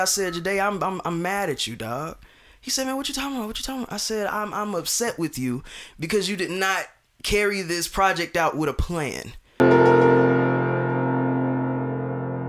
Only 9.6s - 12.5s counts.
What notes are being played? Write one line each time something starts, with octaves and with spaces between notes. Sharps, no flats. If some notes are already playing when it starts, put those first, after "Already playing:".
Already playing: F1 F2 C3 F3 A4
A#4
A4
A#4
A#4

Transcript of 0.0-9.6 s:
I said, today I'm I'm, I'm mad at you, dog. He said, man, what you talking about? What you talking about? I said, I'm I'm upset with you because you did not carry this project out with a plan.